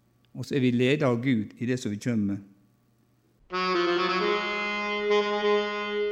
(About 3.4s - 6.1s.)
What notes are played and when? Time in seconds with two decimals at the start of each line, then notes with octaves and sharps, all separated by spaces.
3.53 F#3
3.75 F3
3.87 F3
3.98 F#3
4.09 F#3
4.20 G#3
5.10 G#3
5.21 G#3
5.32 G#3
5.43 G#3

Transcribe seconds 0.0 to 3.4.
Og så er vi ledet av Gud i det som vi kommer med.